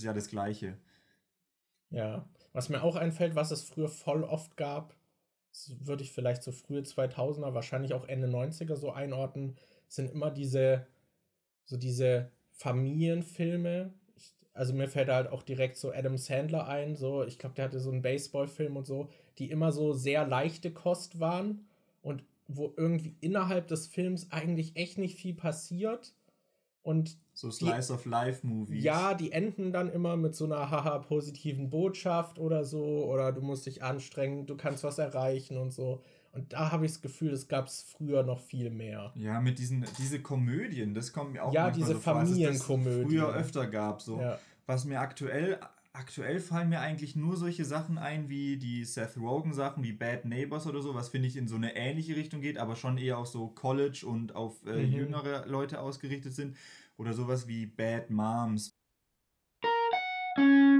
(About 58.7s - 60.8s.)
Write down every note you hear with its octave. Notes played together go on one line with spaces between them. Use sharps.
A#4
F#5
C#4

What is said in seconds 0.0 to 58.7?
ja das Gleiche. Ja, was mir auch einfällt, was es früher voll oft gab, würde ich vielleicht so frühe 2000er, wahrscheinlich auch Ende 90er so einordnen, sind immer diese, so diese Familienfilme, also mir fällt halt auch direkt so Adam Sandler ein, so, ich glaube, der hatte so einen Baseballfilm und so, die immer so sehr leichte Kost waren und wo irgendwie innerhalb des Films eigentlich echt nicht viel passiert. Und so Slice die, of Life Movies. Ja, die enden dann immer mit so einer haha positiven Botschaft oder so oder du musst dich anstrengen, du kannst was erreichen und so. Und da habe ich das Gefühl, das gab es früher noch viel mehr. Ja, mit diesen diese Komödien, das kommt mir auch Ja, diese so vor, Familienkomödien. früher öfter gab. So. Ja. Was mir aktuell, aktuell fallen mir eigentlich nur solche Sachen ein, wie die Seth Rogen-Sachen, wie Bad Neighbors oder so, was finde ich in so eine ähnliche Richtung geht, aber schon eher auf so College und auf äh, Mhm. jüngere Leute ausgerichtet sind. Oder sowas wie Bad Moms